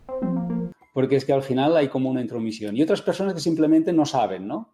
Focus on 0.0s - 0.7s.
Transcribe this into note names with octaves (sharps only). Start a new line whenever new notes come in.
C4
F3 C4
A#3
A#3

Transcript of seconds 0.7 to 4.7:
Porque es que al final hay como una intromisión. Y otras personas que simplemente no saben, ¿no?